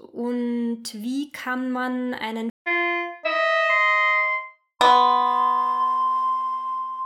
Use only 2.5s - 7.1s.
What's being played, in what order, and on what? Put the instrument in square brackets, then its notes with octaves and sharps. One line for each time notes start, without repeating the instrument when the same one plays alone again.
[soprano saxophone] F4
[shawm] D#5 [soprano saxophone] E5
[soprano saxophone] C6
[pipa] B3 [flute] C6